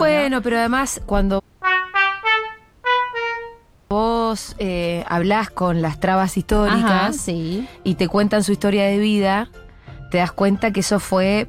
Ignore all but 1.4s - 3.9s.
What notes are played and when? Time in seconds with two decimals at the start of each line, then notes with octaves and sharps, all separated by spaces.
1.64 F#4
1.95 G4
2.25 A4
2.85 B4
3.15 A#4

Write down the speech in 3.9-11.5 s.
vos eh, hablás con las trabas históricas Ajá, sí. y te cuentan su historia de vida, te das cuenta que eso fue